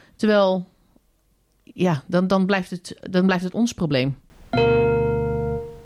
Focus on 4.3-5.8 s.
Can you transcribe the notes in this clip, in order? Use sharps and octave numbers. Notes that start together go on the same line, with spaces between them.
D2 B2 B3 A#4 F5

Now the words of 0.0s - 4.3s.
Terwijl, ja, dan, dan, blijft het, dan blijft het ons probleem.